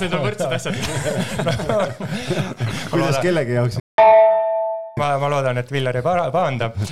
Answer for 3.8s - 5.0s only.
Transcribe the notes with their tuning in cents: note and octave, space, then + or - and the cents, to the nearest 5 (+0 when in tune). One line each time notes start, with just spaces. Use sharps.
E5 -5 A5 +0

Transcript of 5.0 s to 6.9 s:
ma, ma loodan, et Viljar ei pahanda,